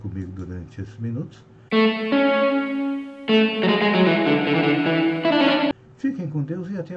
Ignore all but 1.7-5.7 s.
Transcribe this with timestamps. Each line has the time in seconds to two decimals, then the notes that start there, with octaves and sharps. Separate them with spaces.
1.72 A3
2.12 C#4
3.29 A3
3.63 F#3
3.68 G#3
3.82 G#3
3.95 F#3
4.07 E3
4.26 D3
4.47 D3
4.55 E3
4.63 D3
4.86 E3
5.25 E4
5.32 D4
5.40 C#4
5.47 D4